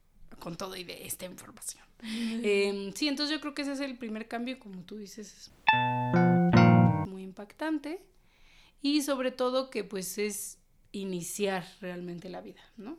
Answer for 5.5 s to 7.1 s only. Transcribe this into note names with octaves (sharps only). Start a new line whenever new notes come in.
B2 A5
F3 F#5
G2 A#2 D#3 F3 F5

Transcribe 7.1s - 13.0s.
muy impactante. Y sobre todo que pues es iniciar realmente la vida, ¿no?